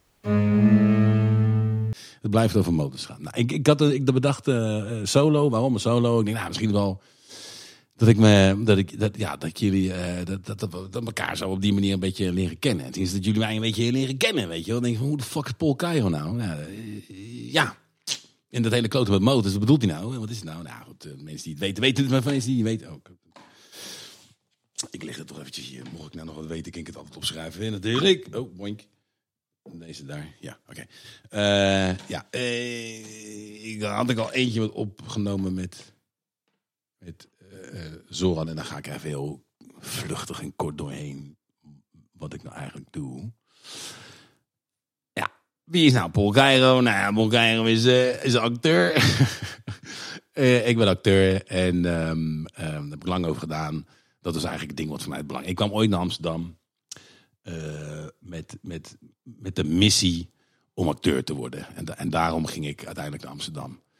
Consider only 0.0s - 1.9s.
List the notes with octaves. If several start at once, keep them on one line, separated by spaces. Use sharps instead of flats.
G#2 G#3
A2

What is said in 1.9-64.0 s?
Het blijft over motors gaan. Nou, ik, ik had ik bedacht uh, solo. Waarom een solo? Ik denk, nou, misschien wel dat ik me, dat ik, dat, ja, dat jullie, dat, dat, dat, elkaar zo op die manier een beetje leren kennen. Het is dat jullie mij een beetje leren kennen, weet je wel. Dan denk ik van, hoe de fuck is Paul Cairo nou? Ja, ja. En dat hele klote met motors, wat bedoelt hij nou? Wat is het nou? Nou goed, mensen die het weten, weten het, maar mensen die het weten ook. Ik leg het toch eventjes hier. Mocht ik nou nog wat weten, kan ik het altijd opschrijven. En natuurlijk. Oh, boink. Deze daar. Ja, oké. Uh, ja, uh, ik had ik al eentje wat opgenomen met, met uh, Zoran. En dan ga ik even heel vluchtig en kort doorheen wat ik nou eigenlijk doe. Wie is nou Paul Cairo? Nou ja, Paul is, is acteur. ik ben acteur en um, daar heb ik lang over gedaan. Dat was eigenlijk het ding wat voor mij belang. Ik kwam ooit naar Amsterdam. Uh, met, met, met de missie om acteur te worden. En, en daarom ging ik uiteindelijk naar Amsterdam.